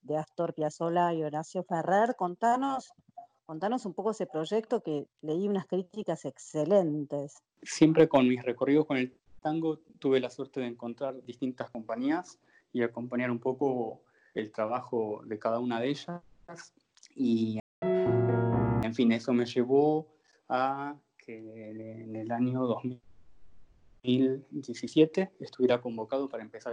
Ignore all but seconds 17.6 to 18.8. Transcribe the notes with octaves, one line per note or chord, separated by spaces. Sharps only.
F#3 E5
A#2
A#3
C2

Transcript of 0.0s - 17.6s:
de Astor Piazzolla y Horacio Ferrer. Contanos, contanos un poco ese proyecto que leí unas críticas excelentes. Siempre con mis recorridos con el tango tuve la suerte de encontrar distintas compañías y acompañar un poco el trabajo de cada una de ellas. Y